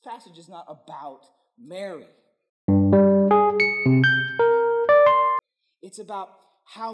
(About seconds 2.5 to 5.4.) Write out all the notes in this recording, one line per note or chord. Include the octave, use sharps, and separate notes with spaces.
G2
G3
G#4
C#7
C3
G6
A#4
D5
C6